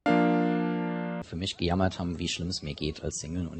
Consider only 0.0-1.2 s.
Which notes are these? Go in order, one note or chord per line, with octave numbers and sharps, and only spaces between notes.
F3 A#3 D4 F5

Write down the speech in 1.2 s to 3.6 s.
für mich gejammert haben, wie schlimm es mir geht als Single und